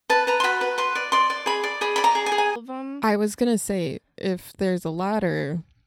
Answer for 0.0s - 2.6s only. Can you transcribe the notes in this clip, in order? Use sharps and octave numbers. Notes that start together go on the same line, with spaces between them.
B4 A5
B4 A#5
C6
F#4 B5
B4
B4 C6
D5
D5 C6
D5
G#4 B5
D5
G#4 B5
D5 B5
A#5
G#4
G#5
G#4
G#5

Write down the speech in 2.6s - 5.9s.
of them. I was gonna say if there's a ladder,